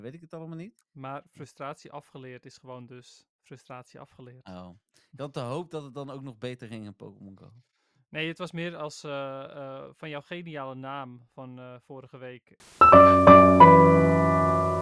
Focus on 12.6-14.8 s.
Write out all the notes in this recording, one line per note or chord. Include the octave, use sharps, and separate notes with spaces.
E6
F#2 D5 D6
F#2 D5 D6
E3 B4 B5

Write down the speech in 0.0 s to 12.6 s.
Weet ik het allemaal niet. Maar frustratie afgeleerd is gewoon dus frustratie afgeleerd. Oh. Ik had de hoop dat het dan ook nog beter ging in Pokémon Go. Nee, het was meer als van jouw geniale naam van vorige week.